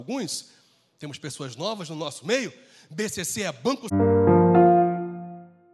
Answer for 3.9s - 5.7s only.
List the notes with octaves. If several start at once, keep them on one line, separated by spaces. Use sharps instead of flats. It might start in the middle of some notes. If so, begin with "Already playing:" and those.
Already playing: G2
A#3
F3
F4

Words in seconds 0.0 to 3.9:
alguns. Temos pessoas novas no nosso meio. BCC é Banco